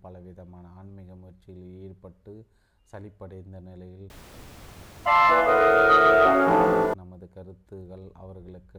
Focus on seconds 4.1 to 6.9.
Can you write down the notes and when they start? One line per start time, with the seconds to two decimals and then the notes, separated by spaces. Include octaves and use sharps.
5.06 D5 F5 A5 B5 C6 E6
5.29 E3 A#3 B4
5.46 D2 A2 A#4 E5 F#5 D#6
6.24 F#3 C#4 F5
6.46 A2 C3 E3 F3 D4 D#4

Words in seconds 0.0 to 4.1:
பலவிதமான ஆன்மீக முயற்சியில் ஈடுபட்டு சலிப்படைந்த நிலையில்